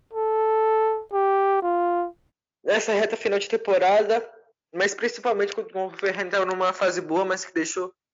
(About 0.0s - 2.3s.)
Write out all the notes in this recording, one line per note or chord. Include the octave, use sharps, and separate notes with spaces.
A4
G4
F4